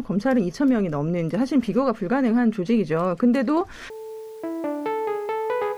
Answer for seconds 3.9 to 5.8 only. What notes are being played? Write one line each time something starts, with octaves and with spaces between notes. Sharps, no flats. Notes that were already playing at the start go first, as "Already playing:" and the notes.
Already playing: A4
E4
D4
A4
G#4
A4
B4
G#4